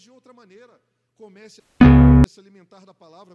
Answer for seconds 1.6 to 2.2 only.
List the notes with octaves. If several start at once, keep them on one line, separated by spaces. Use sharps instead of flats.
C#2 C#3 G#3 B3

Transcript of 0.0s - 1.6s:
de outra maneira. Comece